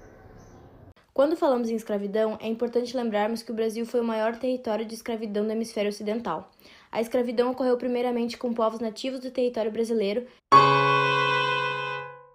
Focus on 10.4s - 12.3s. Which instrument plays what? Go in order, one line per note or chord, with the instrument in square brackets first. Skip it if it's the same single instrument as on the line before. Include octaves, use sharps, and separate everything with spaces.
[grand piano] C#3 [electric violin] B4 C5 [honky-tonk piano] C#6